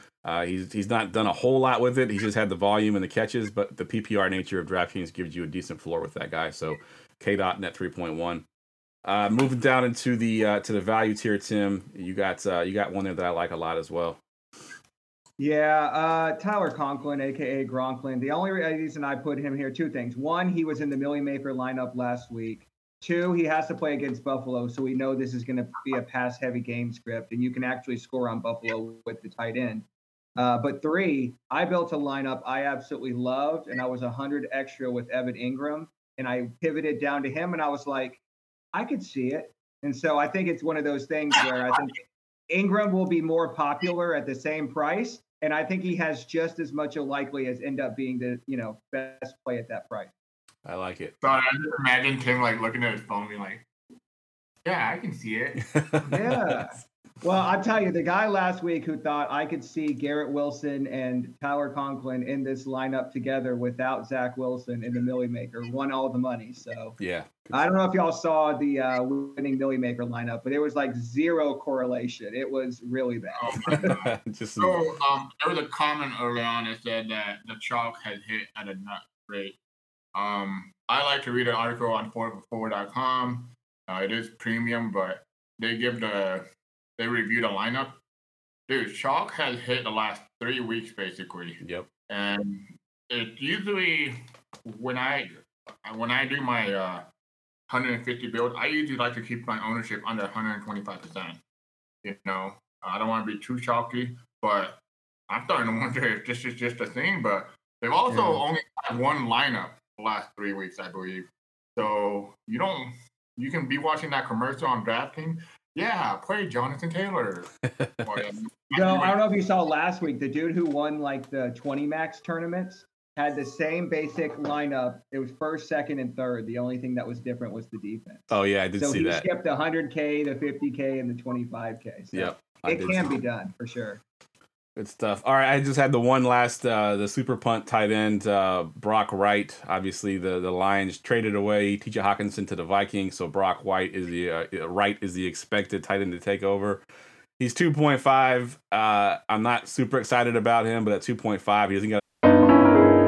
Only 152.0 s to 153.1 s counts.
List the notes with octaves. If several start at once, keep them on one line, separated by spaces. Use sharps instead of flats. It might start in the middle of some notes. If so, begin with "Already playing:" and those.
G2 B3 D#4
G2
C#4 E4
G2 A#4
E4 G#4
G2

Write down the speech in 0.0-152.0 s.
Uh, he's he's not done a whole lot with it. He's just had the volume and the catches, but the PPR nature of DraftKings gives you a decent floor with that guy. So K dot net 3.1. Uh, moving down into the uh, to the value tier, Tim, you got uh, you got one there that I like a lot as well. Yeah, uh, Tyler Conklin, aka Gronklin. The only reason I put him here, two things. One, he was in the Milly Maker lineup last week. Two, he has to play against Buffalo, so we know this is going to be a pass heavy game script, and you can actually score on Buffalo with the tight end. Uh, but three, I built a lineup I absolutely loved, and I was 100 extra with Evan Engram, and I pivoted down to him, and I was like, I could see it. And so I think it's one of those things where I think Ingram will be more popular at the same price, and I think he has just as much a likely as end up being the you know best play at that price. I like it. So I just imagine Tim like looking at his phone, being like, "Yeah, I can see it." yeah. Well, I'll tell you, the guy last week who thought I could see Garrett Wilson and Tyler Conklin in this lineup together without Zach Wilson in the Milly Maker won all the money. So yeah, I don't know if y'all saw the uh, winning Milly Maker lineup, but it was like zero correlation. It was really bad. Oh, Just so um, there was a comment early on that said that the chalk had hit at a nut rate um, I like to read an article on forward.com. Uh, it is premium, but they give the they review the lineup. Dude, Chalk has hit the last three weeks basically. Yep. And it usually when I when I do my uh, 150 build, I usually like to keep my ownership under 125 percent. You know, I don't want to be too chalky, but I'm starting to wonder if this is just a thing. But they've also yeah. only had one lineup last three weeks, I believe. So you don't you can be watching that commercial on DraftKings. Yeah, play Jonathan Taylor. no, I don't know if you saw last week the dude who won like the 20 max tournaments had the same basic lineup. It was first, second, and third. The only thing that was different was the defense. Oh yeah, I did so see he that. skipped the 100k, the 50k, and the 25k. So yep, it can be done for sure. Good stuff. All right, I just had the one last, uh, the super punt tight end, uh, Brock Wright. Obviously, the the Lions traded away T.J. Hockenson to the Vikings, so Brock White is the uh, Wright is the expected tight end to take over. He's two point five. Uh, I'm not super excited about him, but at two point five, he doesn't got